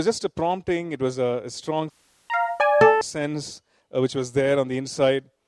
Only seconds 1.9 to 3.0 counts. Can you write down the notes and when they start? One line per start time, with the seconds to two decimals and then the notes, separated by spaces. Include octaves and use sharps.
2.30 F5 A#5
2.60 D5 G#5
2.81 A4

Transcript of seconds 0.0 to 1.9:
was just a prompting. It was a, a strong